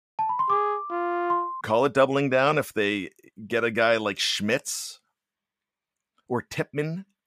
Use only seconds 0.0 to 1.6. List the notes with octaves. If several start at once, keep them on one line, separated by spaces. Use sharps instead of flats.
A5
B5
C6
G#4 D6
F4
C6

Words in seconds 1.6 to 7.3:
call it doubling down if they get a guy like Schmitz or Tippmann,